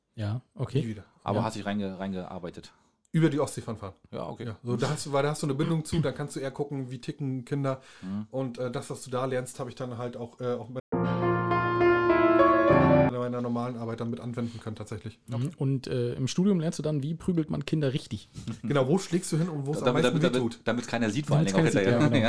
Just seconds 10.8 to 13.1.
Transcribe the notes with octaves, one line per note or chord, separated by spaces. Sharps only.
A#2 F3 A#3 A#4
F4
F4
F4
E4
C#5
F2 D3 G3 D5
D5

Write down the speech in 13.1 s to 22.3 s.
meiner normalen Arbeit dann mit anwenden können, tatsächlich. Mhm. Und äh, im Studium lernst du dann, wie prügelt man Kinder richtig. Genau, wo schlägst du hin und wo es am Damit meisten damit, damit, tut. damit keiner sieht, vor allen Dingen ja,